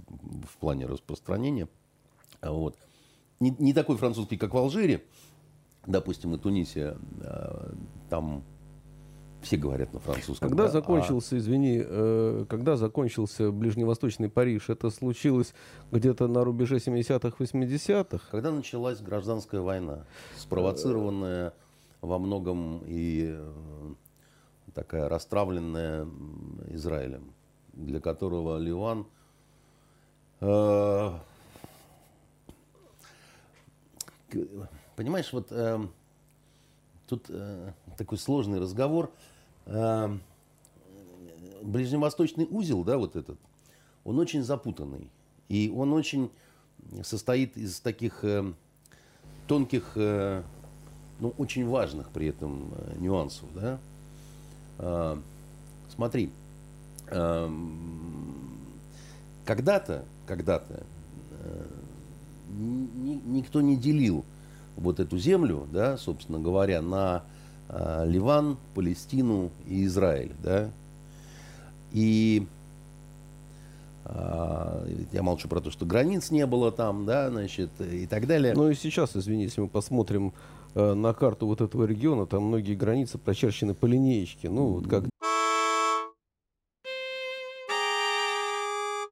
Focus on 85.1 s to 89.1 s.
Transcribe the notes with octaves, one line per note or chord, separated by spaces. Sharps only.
E4 A4 C#6
C5
G#4 G5 A#5 D6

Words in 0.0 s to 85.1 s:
в плане распространения. Вот. Не, не такой французский, как в Алжире, допустим, и Тунисе, а, там все говорят на французском. Когда да? закончился, а... извини, э, когда закончился Ближневосточный Париж, это случилось где-то на рубеже 70-х, 80-х? Когда началась гражданская война, спровоцированная во многом и э, такая расстравленная Израилем, для которого Ливан э, понимаешь, вот э, тут э, такой сложный разговор. Э, Ближневосточный узел, да, вот этот, он очень запутанный. И он очень состоит из таких э, тонких, э, ну, очень важных при этом э, нюансов, да. А, смотри, когда-то, когда-то э, никто не делил вот эту землю, да, собственно говоря, на а, Ливан, Палестину и Израиль, да. И я молчу про то, что границ не было там, да, значит, и так далее. Ну и сейчас, извини, если мы посмотрим Э, на карту вот этого региона, там многие границы прочерчены по линеечке. Ну, вот как